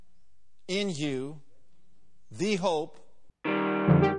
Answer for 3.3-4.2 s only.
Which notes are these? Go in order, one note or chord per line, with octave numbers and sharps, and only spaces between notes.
D#3 G3
F2 D3
G4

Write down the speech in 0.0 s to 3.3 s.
in you, the hope